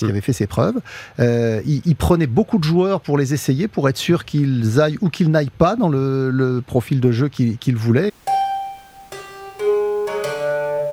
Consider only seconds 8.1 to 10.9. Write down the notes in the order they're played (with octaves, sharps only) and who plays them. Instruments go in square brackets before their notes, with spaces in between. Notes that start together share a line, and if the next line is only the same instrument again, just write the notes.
[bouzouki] G5
G4
G#3
F#3 G#3
D3 D5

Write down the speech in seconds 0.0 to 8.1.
Il avait fait ses preuves. Il, prenait beaucoup de joueurs pour les essayer, pour être sûr qu'ils aillent ou qu'ils n'aillent pas dans le, profil de jeu qu'il voulait.